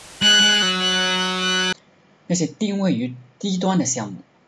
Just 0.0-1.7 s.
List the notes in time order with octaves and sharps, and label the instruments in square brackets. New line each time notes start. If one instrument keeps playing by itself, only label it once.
[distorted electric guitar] G#3 [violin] F#6
[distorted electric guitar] G#3
F#3
[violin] F#6
F#6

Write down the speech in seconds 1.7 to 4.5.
那些定位于低端的项目，